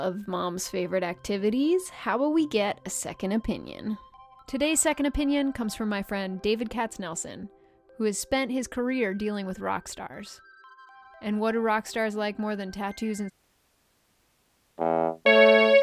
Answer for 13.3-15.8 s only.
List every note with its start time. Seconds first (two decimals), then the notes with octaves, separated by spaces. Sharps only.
14.79 E2
15.26 A3 C#5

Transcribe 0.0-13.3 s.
of mom's favorite activities, how will we get a second opinion? Today's second opinion comes from my friend David Katznelson, who has spent his career dealing with rock stars. And what do rock stars like more than tattoos and